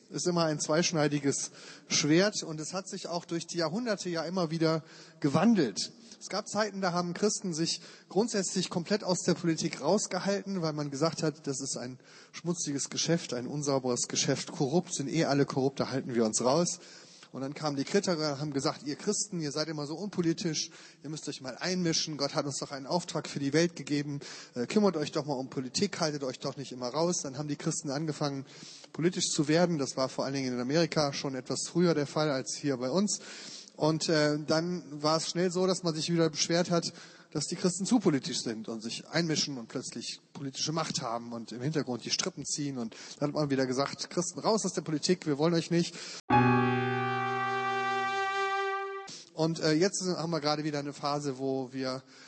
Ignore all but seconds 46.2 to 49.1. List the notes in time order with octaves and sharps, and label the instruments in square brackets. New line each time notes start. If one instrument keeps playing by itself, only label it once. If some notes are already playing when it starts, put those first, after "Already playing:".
[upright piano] B2 G#5 [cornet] G4